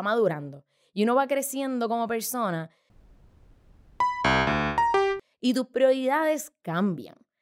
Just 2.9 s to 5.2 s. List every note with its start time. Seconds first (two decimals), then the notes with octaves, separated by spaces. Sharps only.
4.00 B5
4.24 C2
4.47 D2
4.78 A#5
4.94 G4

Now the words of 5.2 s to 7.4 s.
y tus prioridades cambian.